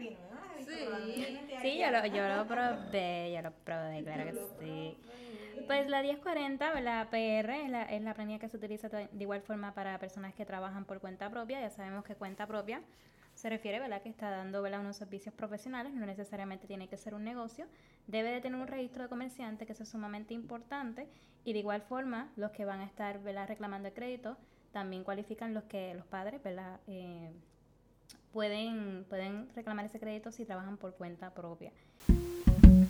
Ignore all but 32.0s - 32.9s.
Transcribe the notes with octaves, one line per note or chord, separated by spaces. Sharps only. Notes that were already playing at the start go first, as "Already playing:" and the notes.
F4
F#3
F#3